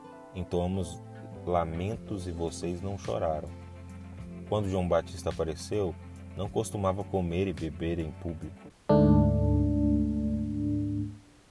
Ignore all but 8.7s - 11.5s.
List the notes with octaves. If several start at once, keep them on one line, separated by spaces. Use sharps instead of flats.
D2 G#2 A3 D4